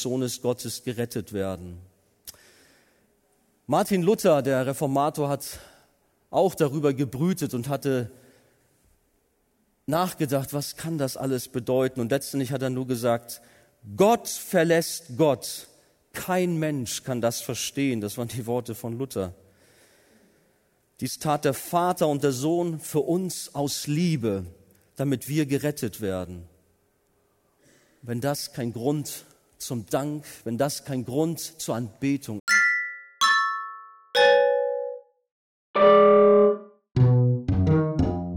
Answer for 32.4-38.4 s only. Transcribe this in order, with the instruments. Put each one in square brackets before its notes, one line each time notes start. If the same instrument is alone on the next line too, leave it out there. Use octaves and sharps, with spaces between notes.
[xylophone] F6 A6 B6 C7
C#6 E6 A6
B4 C#5 G#5 A6
[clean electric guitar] G#3 D5
[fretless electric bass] B2
F#2
D#3
F2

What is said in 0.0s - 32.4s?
Sohnes Gottes gerettet werden. Martin Luther, der Reformator, hat auch darüber gebrütet und hatte nachgedacht, was kann das alles bedeuten? Und letztendlich hat er nur gesagt, Gott verlässt Gott. Kein Mensch kann das verstehen. Das waren die Worte von Luther. Dies tat der Vater und der Sohn für uns aus Liebe, damit wir gerettet werden. Wenn das kein Grund zum Dank, wenn das kein Grund zur Anbetung